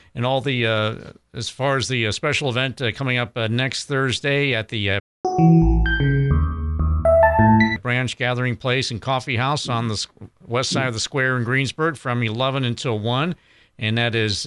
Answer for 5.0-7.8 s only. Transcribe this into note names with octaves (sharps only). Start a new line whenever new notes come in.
F#4
E3
A1
G6
C#3
D#2
D#2
E5
A5
A2
B6